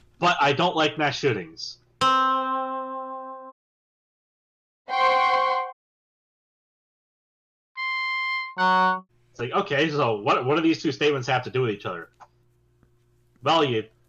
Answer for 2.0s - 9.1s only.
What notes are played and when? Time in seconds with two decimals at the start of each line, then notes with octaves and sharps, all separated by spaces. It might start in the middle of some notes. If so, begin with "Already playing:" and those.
2.01 C4
4.90 C5 F#5 G5 C6 C#6
7.78 C6
8.58 F#3 F#5